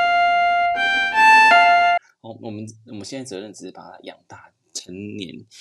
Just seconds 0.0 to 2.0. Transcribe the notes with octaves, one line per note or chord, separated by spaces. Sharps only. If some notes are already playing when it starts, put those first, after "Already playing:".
Already playing: F5
G5
A5
F5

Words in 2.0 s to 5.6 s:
哦，我们我们现在责任只是把它养大成年